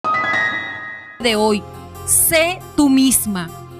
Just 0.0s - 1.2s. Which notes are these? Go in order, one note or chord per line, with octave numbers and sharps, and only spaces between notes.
D#6
B6
G#6
A#6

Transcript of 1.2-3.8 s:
de hoy. Sé tú misma.